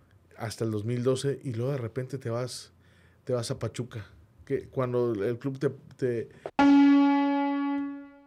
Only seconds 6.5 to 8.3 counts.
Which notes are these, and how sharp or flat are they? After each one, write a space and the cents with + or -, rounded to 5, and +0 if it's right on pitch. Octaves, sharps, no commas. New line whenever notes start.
C#4 +25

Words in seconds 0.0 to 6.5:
hasta el 2012 y luego de repente te vas, te vas a Pachuca. Que cuando el club te, te,